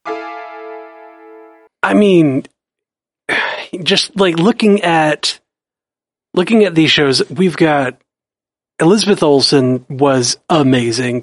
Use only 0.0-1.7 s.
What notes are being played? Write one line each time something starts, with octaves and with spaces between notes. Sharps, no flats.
E4 A4 E5 F5 G#5 D6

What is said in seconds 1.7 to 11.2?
I mean, just like looking at looking at these shows, we've got Elizabeth Olsen was amazing.